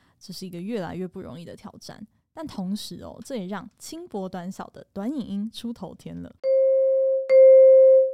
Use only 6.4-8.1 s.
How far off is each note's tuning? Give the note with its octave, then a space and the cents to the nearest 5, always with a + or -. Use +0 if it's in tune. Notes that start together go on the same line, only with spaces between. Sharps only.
C5 +30
C5 +15